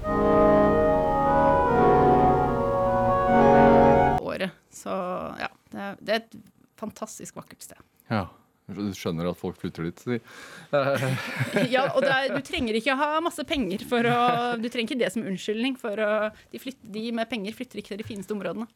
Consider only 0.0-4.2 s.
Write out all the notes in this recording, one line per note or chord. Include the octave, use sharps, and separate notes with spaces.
F#2 D#3 G#3 D#5
D#5
D#2 D#3 F#3 C#4
B4
D#2 C#3 F3 B3 A#4
F#4
F4
F#4
G#4
A#4
A#2 F#3 B3 C#5
B4
C#5
D#2 C#3 F#3 A#3 F#5
G#5
F#5
F5
G#5
F#5